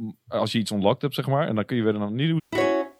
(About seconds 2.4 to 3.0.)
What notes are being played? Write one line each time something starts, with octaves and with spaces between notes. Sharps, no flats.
C#4 E4 F#4 C#5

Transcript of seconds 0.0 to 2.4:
als je iets unlocked hebt zeg maar en dan kun je weer naar een nieuw